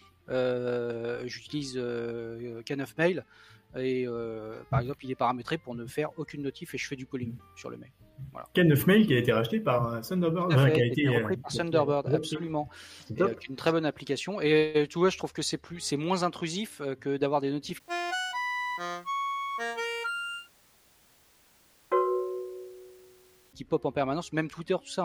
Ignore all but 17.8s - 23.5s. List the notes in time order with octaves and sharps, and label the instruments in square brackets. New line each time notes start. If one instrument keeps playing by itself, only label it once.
[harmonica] F4
F#5
B5
F3
C#6
A#3
A#4
F6
[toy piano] F#4 A#4 B4 C#5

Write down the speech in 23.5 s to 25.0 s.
qui pop en permanence, même Twitter, tout ça.